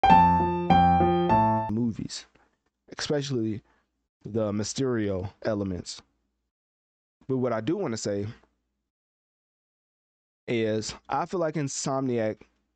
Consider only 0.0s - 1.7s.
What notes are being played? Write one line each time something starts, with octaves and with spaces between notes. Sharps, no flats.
G5
F2 A5
F3
F2 G5
F3
A2 A5